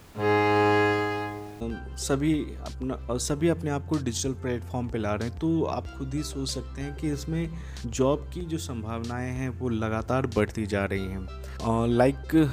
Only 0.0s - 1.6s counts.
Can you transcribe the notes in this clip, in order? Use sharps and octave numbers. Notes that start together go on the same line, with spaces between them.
G#2 G#4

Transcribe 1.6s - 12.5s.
सभी अपना सभी अपने आप को डिजिटल प्लेटफॉर्म पे ला रहे हैं। तो आप खुद ही सोच सकते हैं कि इसमें जॉब की जो संभावनाएँ हैं वो लगातार बढ़ती जा रही हैं। लाइक